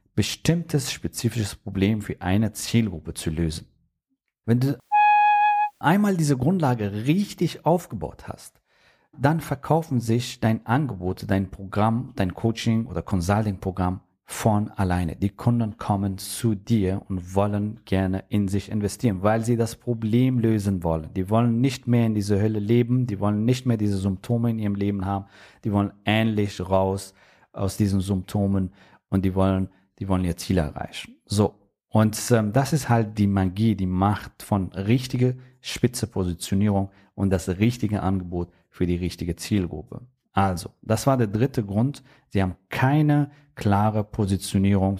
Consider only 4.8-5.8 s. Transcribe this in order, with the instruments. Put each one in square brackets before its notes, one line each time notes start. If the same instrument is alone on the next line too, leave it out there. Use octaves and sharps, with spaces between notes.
[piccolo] G#5